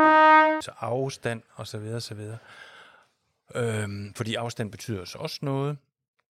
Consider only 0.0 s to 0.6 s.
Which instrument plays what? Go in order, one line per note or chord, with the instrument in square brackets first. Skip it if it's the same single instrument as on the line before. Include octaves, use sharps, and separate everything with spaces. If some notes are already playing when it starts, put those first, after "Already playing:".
Already playing: [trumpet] D#4